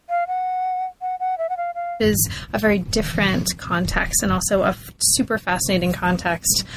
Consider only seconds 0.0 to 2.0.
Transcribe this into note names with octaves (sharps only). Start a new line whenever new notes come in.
F5
F#5
F#5
F#5
E5
F#5
F5
F5